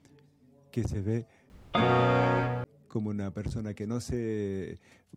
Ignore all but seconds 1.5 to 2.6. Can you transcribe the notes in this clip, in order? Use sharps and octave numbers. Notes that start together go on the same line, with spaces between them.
F#2 B2 F#3 C#4 F5 D#6